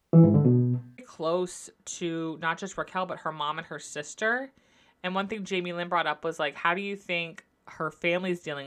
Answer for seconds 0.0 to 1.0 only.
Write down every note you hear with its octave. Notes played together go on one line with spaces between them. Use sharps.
E3
G#2
D3
B2